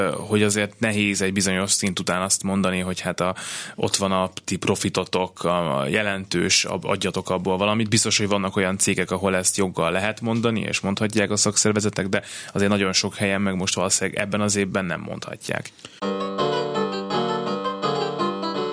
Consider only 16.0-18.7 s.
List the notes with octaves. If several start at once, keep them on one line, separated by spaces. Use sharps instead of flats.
G2 A#4
C#5
D3 F#3 A#3 C5
B4
A#4
G2 A4
G4
D3 F#3 A#3 G#4
A4
G2 A#4
C5
D3 F#3 A#3 G#4
G#4
G4
G2 F4
E4
D3 F#3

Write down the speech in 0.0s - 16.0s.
hogy azért nehéz egy bizonyos szint után azt mondani, hogy hát a, ott van a ti profitotok, a jelentős, adjatok abból valamit. Biztos, hogy vannak olyan cégek, ahol ezt joggal lehet mondani, és mondhatják a szakszervezetek, de azért nagyon sok helyen meg most valószínűleg ebben az évben nem mondhatják.